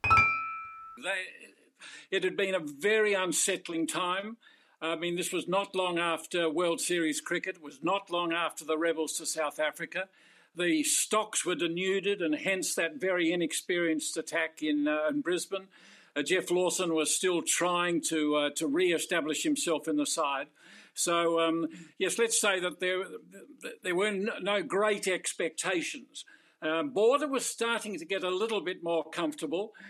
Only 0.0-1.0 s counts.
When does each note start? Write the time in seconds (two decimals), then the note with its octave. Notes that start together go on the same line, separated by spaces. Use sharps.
0.04 D#7
0.10 E6
0.17 D7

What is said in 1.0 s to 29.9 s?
They, it had been a very unsettling time. I mean, this was not long after World Series cricket. It was not long after the rebels to South Africa the stocks were denuded, and hence that very inexperienced attack in, uh, in Brisbane. Uh, Geoff Lawson was still trying to uh, to re-establish himself in the side. So um, yes, let's say that there there were no great expectations. Um, Border was starting to get a little bit more comfortable